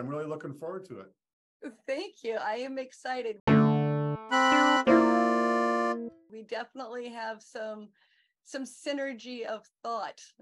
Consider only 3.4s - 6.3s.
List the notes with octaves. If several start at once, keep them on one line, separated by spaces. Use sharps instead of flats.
D3 A3
C4 B5 F#6
D4
A#3 E4 F4 C5 D5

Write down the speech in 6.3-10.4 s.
We definitely have some some synergy of thought.